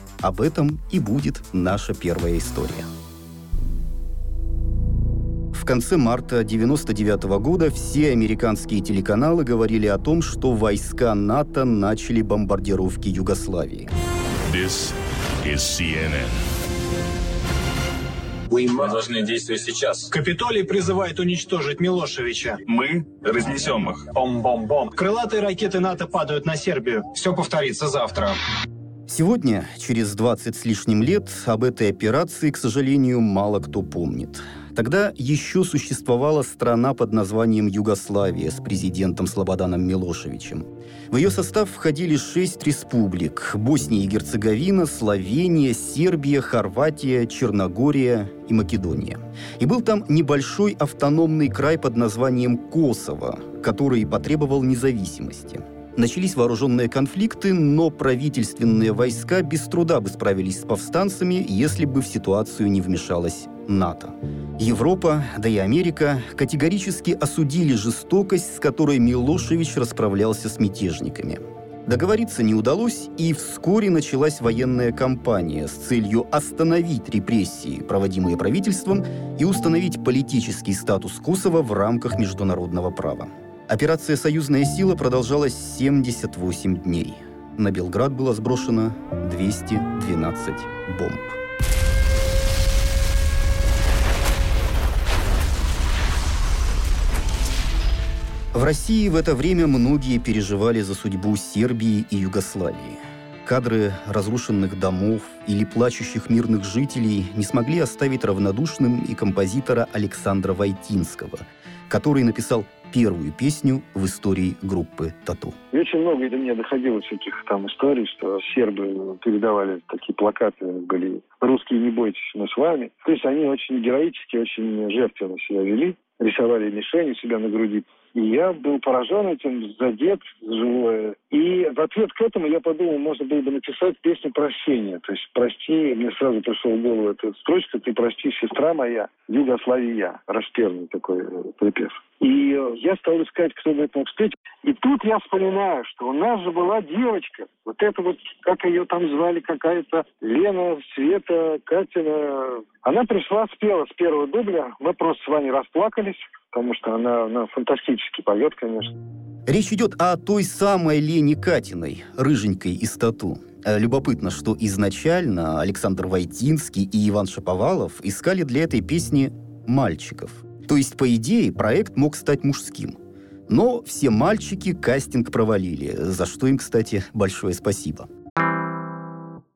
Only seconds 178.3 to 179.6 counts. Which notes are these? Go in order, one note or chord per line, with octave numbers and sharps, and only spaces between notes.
E3 G3 C4